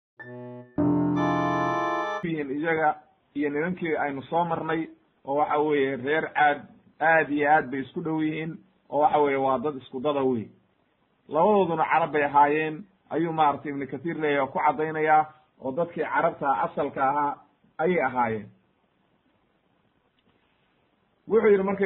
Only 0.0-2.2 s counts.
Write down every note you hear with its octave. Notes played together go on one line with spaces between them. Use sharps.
B2 A6
F2 C3 A3 D4
G#3 E4 F4 A4 D6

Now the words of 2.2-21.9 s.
yihiin iyaga iyo nimankii aynu soo marnay oo waxa weeye reer caad aad iyo aad bay isku dhow yihiin oo waxa weeye waa dad isku dada wey labadooduna carab bay ahaayeen ayuu maaragtay ibnu kathiir leeyahy oo ku caddaynayaa oo dadkii carabta asalka ahaa ayay ahaayeen. Wuxuu yidhi marka